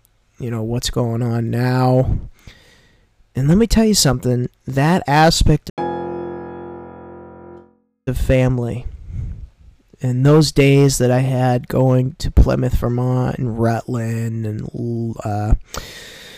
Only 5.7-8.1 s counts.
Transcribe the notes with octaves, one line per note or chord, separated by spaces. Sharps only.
F1 F3 G#5